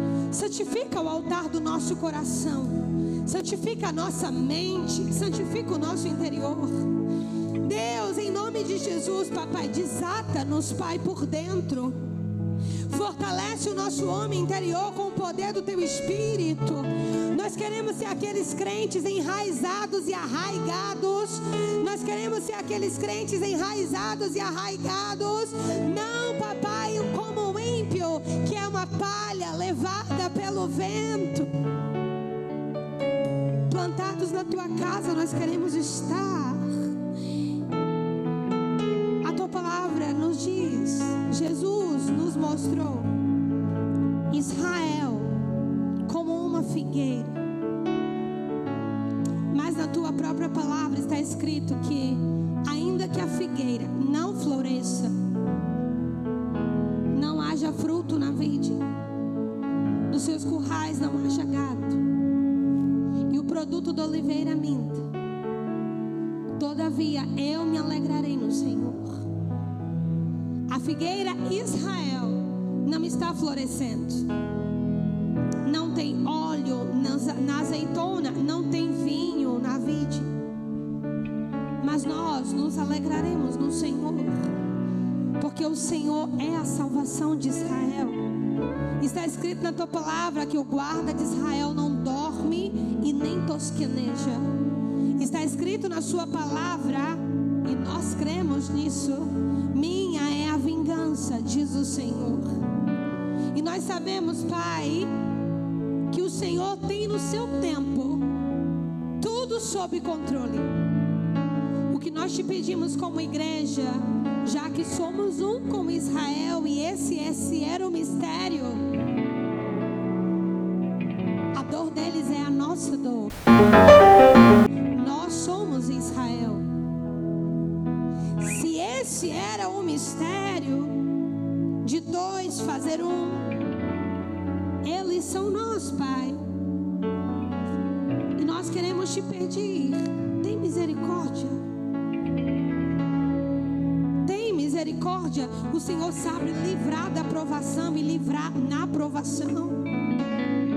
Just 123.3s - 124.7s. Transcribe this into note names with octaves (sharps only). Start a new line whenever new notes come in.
A#2
G#3
F#2
D5
G4
C4
A#2
G#3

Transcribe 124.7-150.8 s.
Nós somos Israel. Se esse era o mistério de dois fazer um, eles são nós, Pai. E nós queremos te pedir, tem misericórdia. Tem misericórdia. O Senhor sabe livrar da provação e livrar na provação.